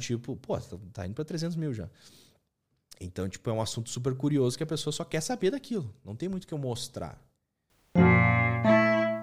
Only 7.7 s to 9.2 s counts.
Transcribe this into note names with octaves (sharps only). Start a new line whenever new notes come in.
F#2 A#2 F3
A3 E4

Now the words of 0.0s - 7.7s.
tipo, pô, tá, tá indo pra 300 mil já. Então, tipo, é um assunto super curioso que a pessoa só quer saber daquilo. Não tem muito que eu mostrar.